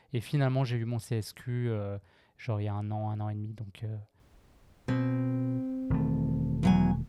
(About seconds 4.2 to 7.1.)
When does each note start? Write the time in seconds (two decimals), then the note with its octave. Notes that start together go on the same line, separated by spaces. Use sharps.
4.88 B2 C4
5.90 E1 D#3 A3
6.63 E2 F#3 G#5